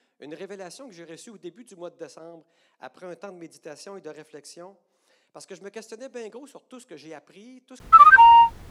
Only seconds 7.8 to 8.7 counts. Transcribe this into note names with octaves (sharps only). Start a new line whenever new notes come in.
E6
D6
D#6
G6
A#5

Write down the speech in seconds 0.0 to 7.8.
une révélation que j'ai reçue au début du mois de décembre, après un temps de méditation et de réflexion, parce que je me questionnais bien gros sur tout ce que j'ai appris, tout ce